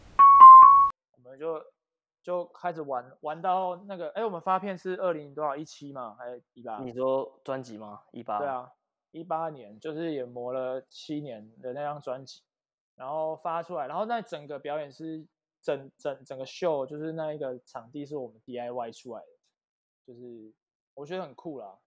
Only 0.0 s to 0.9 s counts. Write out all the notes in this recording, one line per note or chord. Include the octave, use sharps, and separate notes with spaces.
C#6
C6
C#6